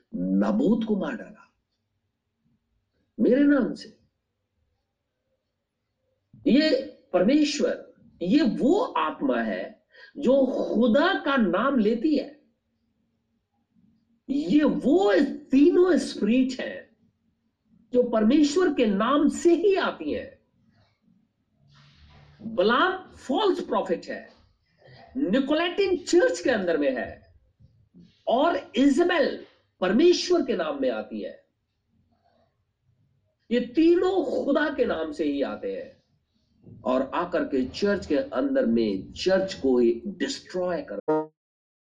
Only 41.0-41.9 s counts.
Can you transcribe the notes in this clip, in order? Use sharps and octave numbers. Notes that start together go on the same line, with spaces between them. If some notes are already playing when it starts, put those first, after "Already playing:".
D#3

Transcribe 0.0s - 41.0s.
नबूत को मार डाला मेरे नाम से। ये परमेश्वर, ये वो आत्मा है जो खुदा का नाम लेती है, ये वो तीनों स्प्रीट है जो परमेश्वर के नाम से ही आती है। बलाम फॉल्स प्रॉफिट है निकोलेटिन चर्च के अंदर में है, और इजबेल परमेश्वर के नाम में आती है। ये तीनों खुदा के नाम से ही आते हैं। और आकर के चर्च के अंदर में चर्च को ही डिस्ट्रॉय कर